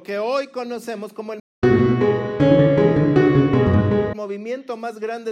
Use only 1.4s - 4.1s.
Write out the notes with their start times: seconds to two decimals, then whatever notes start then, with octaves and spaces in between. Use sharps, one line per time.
1.63 B2 F#4
1.71 A2
1.79 B2
2.01 G#3
2.40 D3 C#4
2.51 E3
2.59 D3
2.77 E3 G#3
2.96 D3
3.16 D3 F#4
3.35 C#3
3.53 B2 G#3
3.67 F#2
3.73 G#2
3.91 G#3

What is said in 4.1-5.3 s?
movimiento más grande